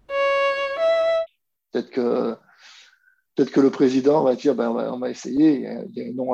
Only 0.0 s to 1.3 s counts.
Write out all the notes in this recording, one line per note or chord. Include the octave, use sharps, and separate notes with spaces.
C#5
E5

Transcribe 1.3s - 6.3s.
peut-être que peut-être que le président va dire ben, on, va, essayer, il y, a, un nom